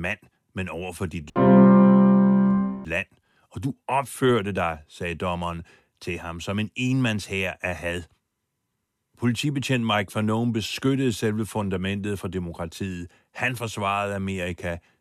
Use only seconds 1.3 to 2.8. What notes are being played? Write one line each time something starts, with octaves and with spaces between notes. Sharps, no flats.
C3 G3 C4 F4